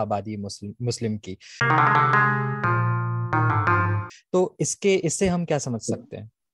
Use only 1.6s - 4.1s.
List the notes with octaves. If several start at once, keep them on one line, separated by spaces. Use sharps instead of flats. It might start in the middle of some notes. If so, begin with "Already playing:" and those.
C3 A#3
D#3
D3
G#3
D3
G#3
A#2 F3
A#2 D#3
G#2 D3
G#2 F3
G2
G#2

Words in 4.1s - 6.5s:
तो इसके इससे हम क्या समझ सकते हैं?